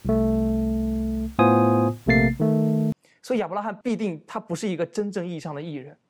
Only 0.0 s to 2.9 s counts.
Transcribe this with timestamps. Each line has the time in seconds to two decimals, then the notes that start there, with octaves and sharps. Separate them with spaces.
0.05 C2 A3
1.39 A2 B3 F4 C5 G#5 D#6
2.06 A#1 C3 A3 A#3 A6 C7
2.40 D#3 A3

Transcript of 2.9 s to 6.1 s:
所以亚伯拉罕必定他不是一个真正意义上的义人。